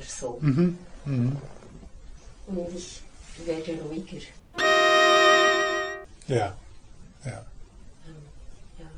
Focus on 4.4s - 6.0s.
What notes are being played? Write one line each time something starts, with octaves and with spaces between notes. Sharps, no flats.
F4 G4 D#5 A#6